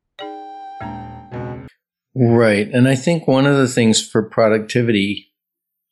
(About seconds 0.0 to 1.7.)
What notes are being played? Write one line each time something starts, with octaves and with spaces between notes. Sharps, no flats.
D#4 G#4 D5 G5
D#1 G#3 A#3 D4 A#5
E1 C#2 B2 C4